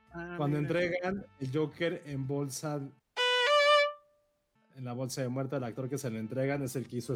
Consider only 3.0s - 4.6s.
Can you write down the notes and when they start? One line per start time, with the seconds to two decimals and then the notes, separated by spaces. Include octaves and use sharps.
3.17 B4
3.46 D5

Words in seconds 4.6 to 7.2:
en la bolsa de muerte, el actor que se le entregan es el que hizo